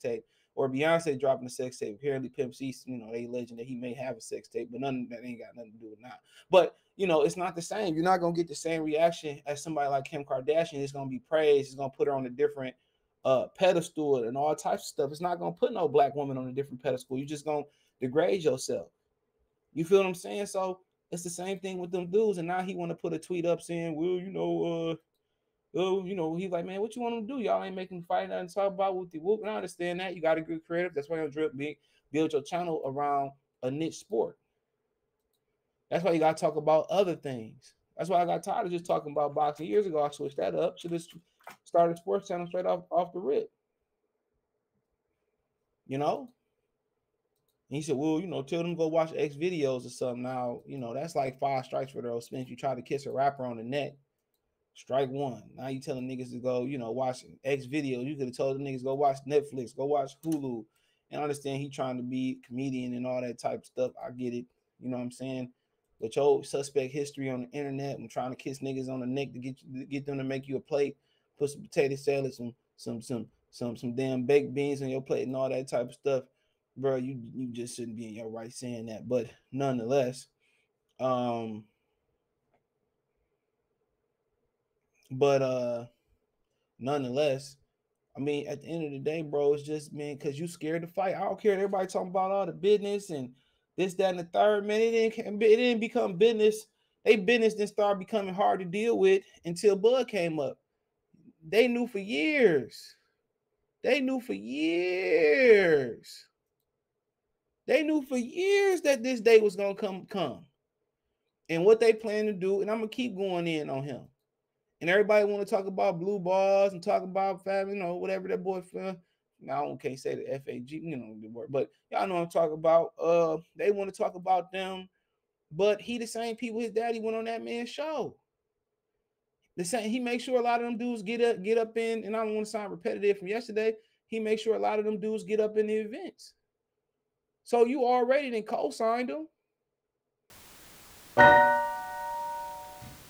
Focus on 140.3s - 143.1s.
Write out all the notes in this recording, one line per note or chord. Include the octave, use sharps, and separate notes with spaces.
D5 F#5 A#5 F#6 A#6